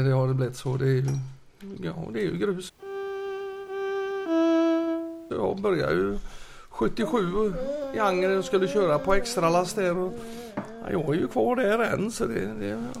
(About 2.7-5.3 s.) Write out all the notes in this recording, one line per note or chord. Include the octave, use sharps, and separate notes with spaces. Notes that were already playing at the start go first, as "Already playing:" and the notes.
G4
G4
E4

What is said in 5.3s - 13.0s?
Jag började ju 77 i Angered och skulle köra på extra last där. Och, ja, jag är ju kvar där än så det, det